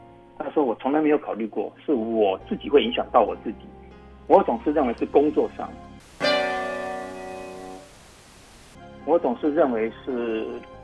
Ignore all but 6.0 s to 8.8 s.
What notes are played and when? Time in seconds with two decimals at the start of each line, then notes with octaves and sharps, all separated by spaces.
6.21 F#2 B3 D5